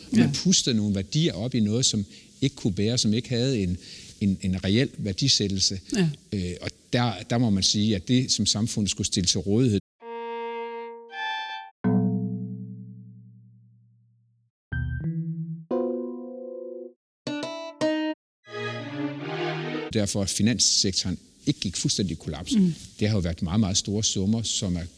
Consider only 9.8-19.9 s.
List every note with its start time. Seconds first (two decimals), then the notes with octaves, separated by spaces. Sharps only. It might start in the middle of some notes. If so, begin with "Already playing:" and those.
10.03 A#3
11.11 G5 A5
11.84 A#2 F#3 G3 B3
14.72 A#1 D#2 B2 G6
15.01 D#3 E3
15.71 B3 F4 F#4 B4 C5
17.27 D4
17.43 E4
17.81 D#4
18.42 A#2 G#4 D#5 D#6 G#6 B6
18.73 C#3 D4
19.14 D#3 D#4 F4 G4 F#5 G#5
19.53 B3 D#4 A4 A#4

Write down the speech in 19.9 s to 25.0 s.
derfor at finanssektoren ikke gik fuldstændig kollaps, mm. det har jo været meget, meget store summer, som er